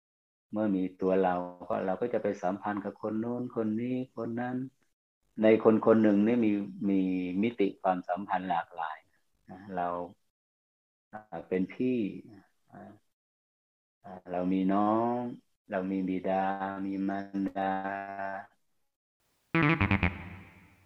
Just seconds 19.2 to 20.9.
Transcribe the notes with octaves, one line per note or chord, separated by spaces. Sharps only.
E3
D3
E3
G2
G2
F2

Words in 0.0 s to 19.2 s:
เมื่อมีตัวเราก็เราก็จะไปสัมพันธ์กับคนโน้นคนนี้คนนั้นในคนคนหนึ่งนี่มีมีมิติความสัมพันธ์หลากหลายเราเป็นพี่เรามีน้องเรามีบิดามีมารดา